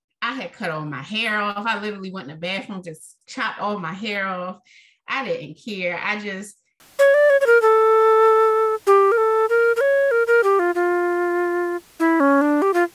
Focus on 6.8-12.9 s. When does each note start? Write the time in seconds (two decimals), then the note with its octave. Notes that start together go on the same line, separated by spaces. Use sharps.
6.99 C#5
7.14 D5
7.30 C#5
7.41 C#5
7.46 A#4
7.62 A4
8.87 G4
9.12 A#4
9.18 A4
9.49 A#4
9.76 A#4
9.81 C#5
10.11 A#4
10.27 A#4
10.44 G4
10.59 F4
10.75 F4
12.00 E4
12.20 C#4
12.41 D4
12.62 G4
12.74 F4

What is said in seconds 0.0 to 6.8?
I had cut all my hair off. I literally went in the bathroom, just chopped all my hair off. I didn't care. I just,